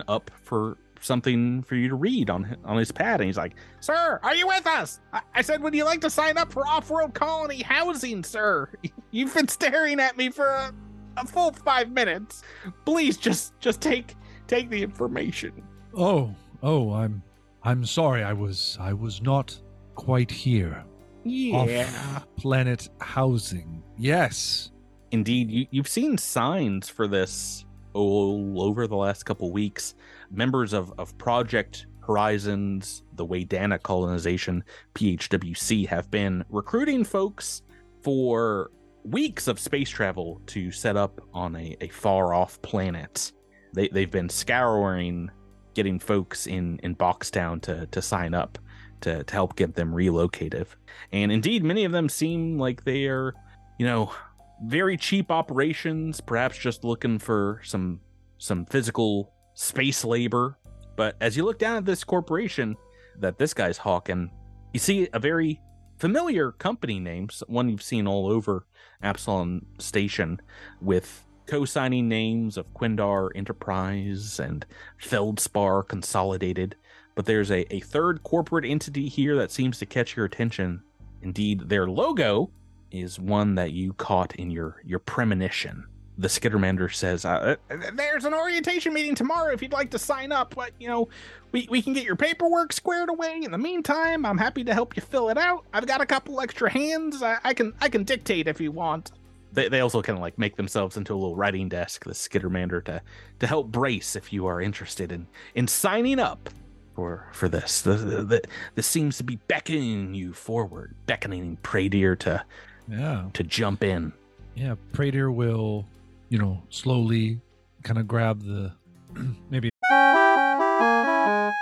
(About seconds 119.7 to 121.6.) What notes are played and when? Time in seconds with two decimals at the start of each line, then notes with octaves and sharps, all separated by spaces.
119.83 F#5
119.89 C#4 G5
120.13 E4 G4
120.36 C#4
120.59 E4 G4
120.80 A#3 G#5
121.03 C#4 E4
121.26 G#3